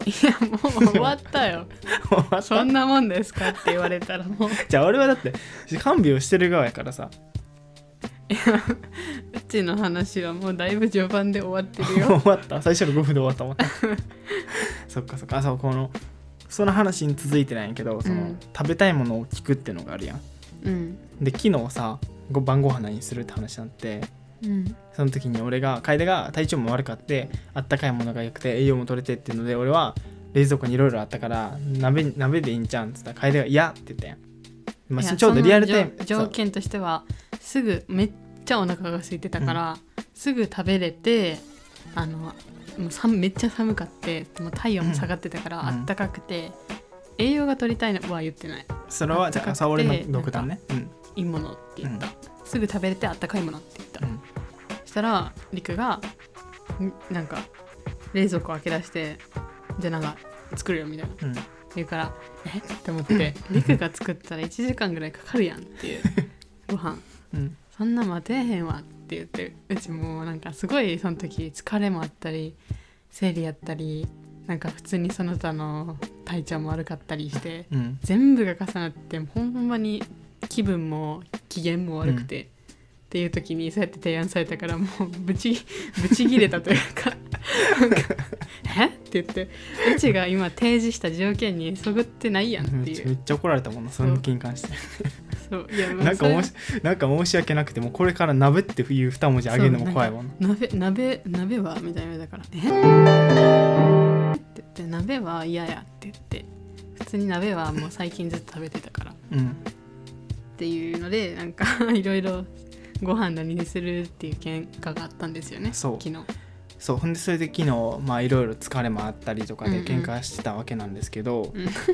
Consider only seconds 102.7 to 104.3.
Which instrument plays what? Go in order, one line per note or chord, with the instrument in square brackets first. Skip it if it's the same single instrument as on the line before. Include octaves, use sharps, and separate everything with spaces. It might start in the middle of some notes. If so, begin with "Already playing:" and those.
Already playing: [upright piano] C3 G4
D#3 G3 A4
D5
C3 D5
D#5
D5
D#3 G3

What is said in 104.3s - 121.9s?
っ?」て言って「鍋は嫌や」って言って普通に鍋はもう最近ずっと食べてたから。っうん。ていうのでなんか いろいろご飯何にするっていう喧嘩があったんですよねそう。昨日そうほんでそれで昨日まあいろいろ疲れもあったりとかでうんうん。喧嘩してたわけなんですけど、うん。